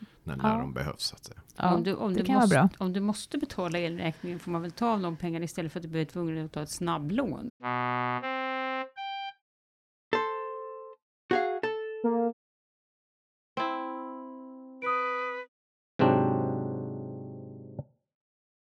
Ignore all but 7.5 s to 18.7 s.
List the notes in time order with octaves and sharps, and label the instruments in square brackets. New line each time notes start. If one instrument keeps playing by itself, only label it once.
[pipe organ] B2
C4
G5
[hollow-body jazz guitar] A4 C5
F#4 G#4 F5
A4
[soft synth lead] A#3
[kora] C4 E4
[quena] B4 [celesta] D#6 D7
[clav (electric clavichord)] G#2 C3 F#3 C4 D4 F#4